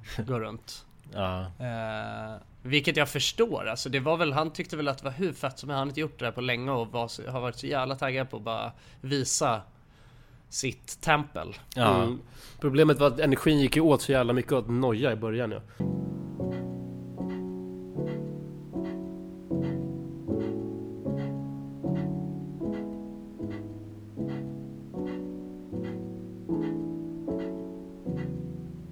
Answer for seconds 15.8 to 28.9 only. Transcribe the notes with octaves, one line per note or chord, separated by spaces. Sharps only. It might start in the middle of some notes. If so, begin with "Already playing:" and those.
Already playing: F#2 C#3 E3 G#3 B3
B2 F#3 C#4
F#3 C#4 F#4
D3 F#3 A3 E4 B4
F#3 C#4 E4
F#2 C#3 E3 B3 E4
A2 G#3 C#4 F#4 A4
C#3 G#3 C#4
F#2 D3 F#3 C#4 E4
G#3 B3 E4
G#2 G#3 B3 E4
C#3 G#3 B3 E4
F#3 B3 D4
A2 F#3 B3
E3 A3 D4 G#4
F#3 C#4 E4 A4
E2 C#3 F#3 B3